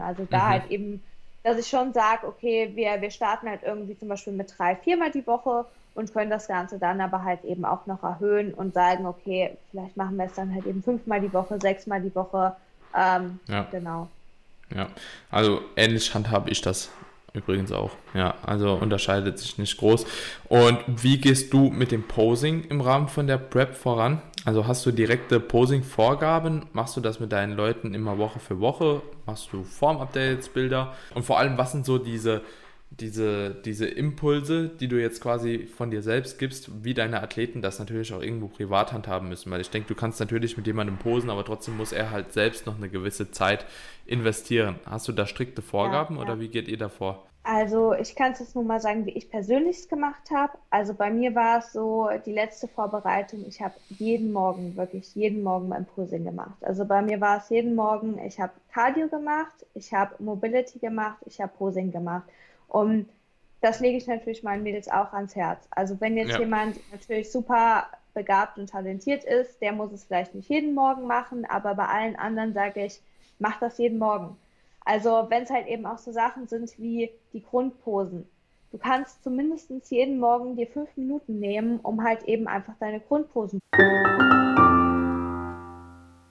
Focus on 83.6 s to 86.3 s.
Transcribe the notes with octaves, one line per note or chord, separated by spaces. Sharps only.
A#6
G3 A6
E6
C4 F6
E6
F2 D6